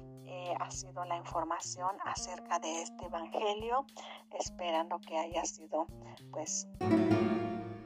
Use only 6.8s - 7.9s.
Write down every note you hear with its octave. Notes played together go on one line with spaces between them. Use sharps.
A2 F#3 A#3 F#4
E4
F4
A2 F#3 A#3 F4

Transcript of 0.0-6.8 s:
eh, ha sido la información acerca de este Evangelio, esperando que haya sido pues